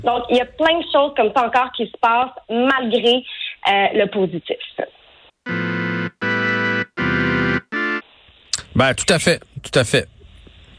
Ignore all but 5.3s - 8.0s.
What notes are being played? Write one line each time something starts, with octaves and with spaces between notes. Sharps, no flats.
A2 F3 B3
A2 G3 B3 E4 B4
E2 C3 G3 B3 F4
A3 D4 F4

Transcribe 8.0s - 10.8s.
Ben, tout à fait, tout à fait.